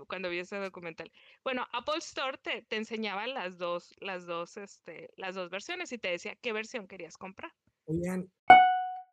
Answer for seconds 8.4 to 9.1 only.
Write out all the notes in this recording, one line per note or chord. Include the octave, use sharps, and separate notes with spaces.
F#5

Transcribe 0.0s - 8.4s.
cuando vi ese documental. Bueno, Apple Store te, te, enseñaba las dos, las dos, este, las dos versiones y te decía qué versión querías comprar. Oigan,